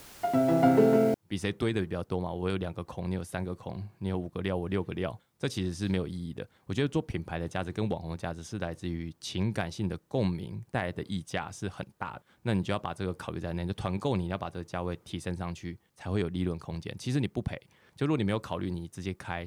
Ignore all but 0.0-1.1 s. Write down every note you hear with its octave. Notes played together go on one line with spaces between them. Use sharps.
F5
C3 E5
E3 E5
C3 F5
A3
A3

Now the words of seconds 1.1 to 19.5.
比谁堆的比较多嘛？我有两个孔，你有三个孔，你有五个料，我六个料，这其实是没有意义的。我觉得做品牌的价值跟网红的价值是来自于情感性的共鸣带来的溢价是很大的。那你就要把这个考虑在内，就团购你要把这个价位提升上去，才会有利润空间。其实你不赔，就如果你没有考虑，你直接开。